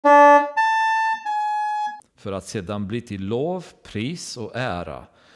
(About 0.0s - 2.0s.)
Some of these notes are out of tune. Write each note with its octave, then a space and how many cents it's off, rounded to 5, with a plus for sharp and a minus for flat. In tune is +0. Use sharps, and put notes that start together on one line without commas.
D4 -25
A5 +15
G#5 +25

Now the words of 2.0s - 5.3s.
för att sedan bli till lov, pris och ära